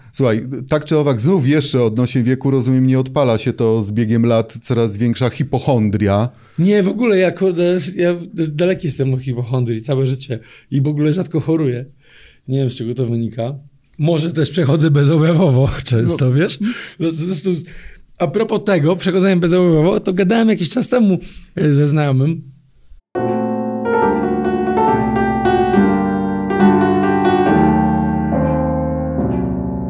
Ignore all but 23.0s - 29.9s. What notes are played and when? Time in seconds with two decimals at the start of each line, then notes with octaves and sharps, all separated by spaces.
23.15 A#2 A3 C4 F#4
23.85 A#4
23.93 A4
24.01 D2 D3 G3 A#3 G4
24.23 F#4
24.45 F#4
24.67 F#4
24.77 A4
24.87 C2 A#2 A3 G4
25.16 G4
25.45 F#4
25.73 G2 D3 G3 A#3 G4
26.50 G4
26.59 G2 D3 G3 F#4
26.81 F#4
27.03 G4
27.25 F#4
27.46 D#2 D#3 F#3 A3 G4
28.32 D#2 D#3 A3 C4
29.18 C2 A#2 F#3